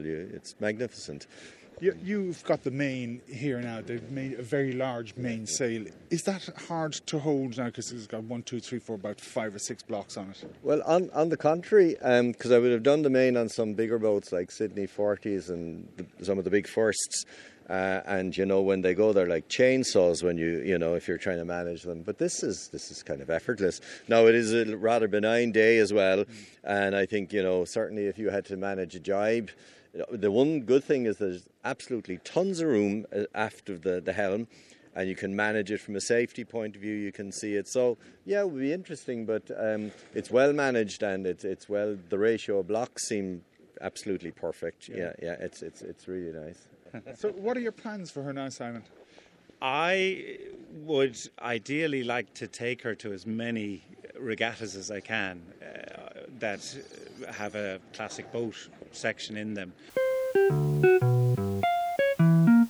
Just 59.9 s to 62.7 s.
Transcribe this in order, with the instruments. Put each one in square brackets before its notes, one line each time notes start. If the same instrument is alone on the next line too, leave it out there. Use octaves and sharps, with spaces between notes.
[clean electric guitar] C5
G4
D2
F#4
B2
G2
F5
C#5
E3
A#3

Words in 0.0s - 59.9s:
It's magnificent. You, have got the main here now. They've made a very large main sail. Is that hard to hold now because it's got one, two, three, four, about five or six blocks on it? Well, on on the contrary, because um, I would have done the main on some bigger boats like Sydney Forties and the, some of the big firsts. Uh, and you know when they go, they're like chainsaws when you you know if you're trying to manage them. But this is this is kind of effortless. Now it is a rather benign day as well, and I think you know certainly if you had to manage a jibe. The one good thing is there's absolutely tons of room uh, after the, the helm, and you can manage it from a safety point of view. You can see it. So yeah, it would be interesting, but um, it's well managed and it's it's well. The ratio of blocks seem absolutely perfect. Yeah, yeah, yeah it's it's it's really nice. so, what are your plans for her now, Simon? I would ideally like to take her to as many regattas as I can uh, that have a classic boat section in them.